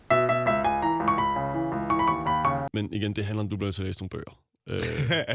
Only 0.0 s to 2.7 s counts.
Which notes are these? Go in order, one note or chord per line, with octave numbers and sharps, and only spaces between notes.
B2 E5
B2 E5
C#2 E5
C#2 G#5
E3 A#5
C#2
C#6
C#2 B5
C#3
E3
C#2
E3 C#6
B5
D#2 C#6
D#2 B5
C#3 C#6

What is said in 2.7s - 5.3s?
Men igen, det handler om, at du bliver nødt til at læse nogle bøger. Øh, okay.